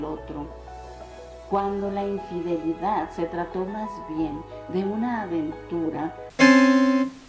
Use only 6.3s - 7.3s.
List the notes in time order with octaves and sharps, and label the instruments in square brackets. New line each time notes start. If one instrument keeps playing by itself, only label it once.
[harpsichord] C4 C#4 C5 G#5 A5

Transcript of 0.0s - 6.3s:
otro, cuando la infidelidad se trató más bien de una aventura,